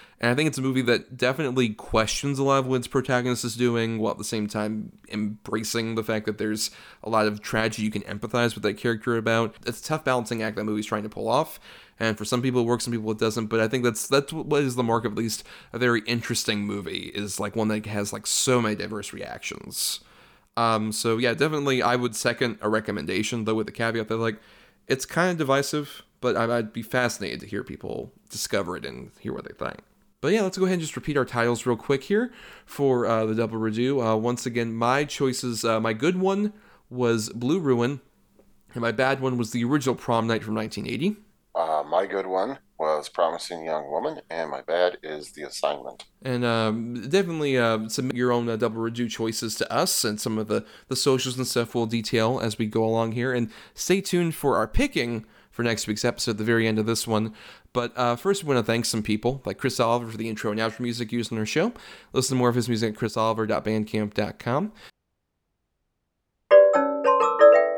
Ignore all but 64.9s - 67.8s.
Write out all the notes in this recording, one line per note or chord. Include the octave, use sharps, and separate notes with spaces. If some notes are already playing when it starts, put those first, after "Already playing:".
F#4 G4 B4 C5 D5
C#4 D#4 C#5 G5 E6
B4 C#5 A5 C6
A#4 A5 D6 E6
E4 A4 D5 E6
B4 E5 G5